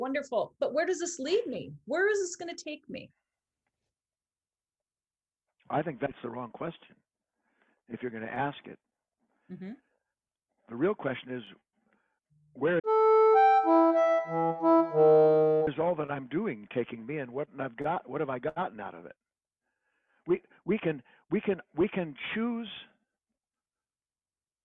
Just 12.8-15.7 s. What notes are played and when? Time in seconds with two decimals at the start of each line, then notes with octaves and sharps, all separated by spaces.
12.86 A4
13.35 G5
13.66 E4
13.95 E5
14.27 E3
14.63 E4
14.92 D#3